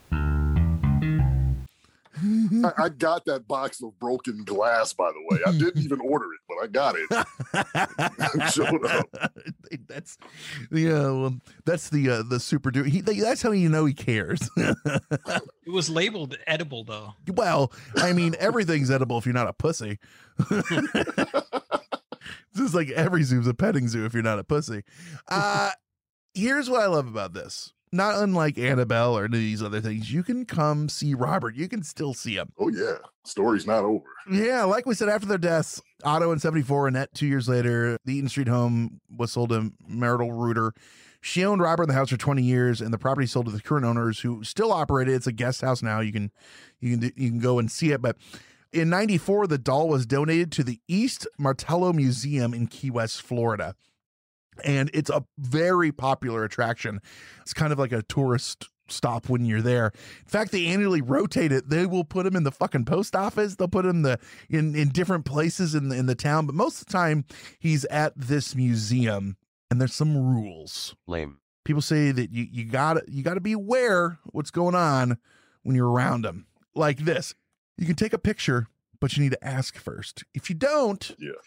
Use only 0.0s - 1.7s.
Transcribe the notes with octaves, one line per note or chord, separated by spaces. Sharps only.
D2
E2
C#2
D#3
C2